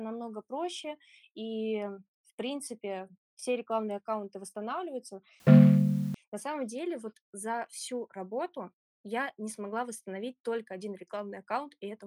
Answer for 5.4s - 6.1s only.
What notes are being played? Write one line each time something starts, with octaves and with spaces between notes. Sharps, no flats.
D3 G3 A#3